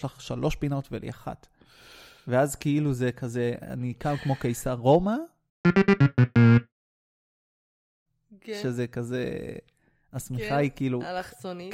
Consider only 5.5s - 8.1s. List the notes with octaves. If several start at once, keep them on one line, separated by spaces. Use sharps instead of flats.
F3
G3
G3
C#3
B2
A#2